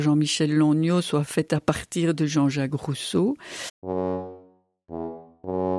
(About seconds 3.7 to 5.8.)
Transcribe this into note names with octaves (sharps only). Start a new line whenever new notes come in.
F#2
E2
F#2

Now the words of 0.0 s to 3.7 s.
Jean-Michel Longnaud soit faite à partir de Jean-Jacques Rousseau.